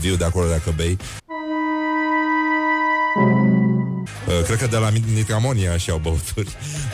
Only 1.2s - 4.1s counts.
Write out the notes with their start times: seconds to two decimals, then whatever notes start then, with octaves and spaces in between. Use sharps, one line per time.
1.31 D#4 B5
3.16 C3 F#3 G#3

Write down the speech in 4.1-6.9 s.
Uh, cred că de la Nitramonia și au băuturi.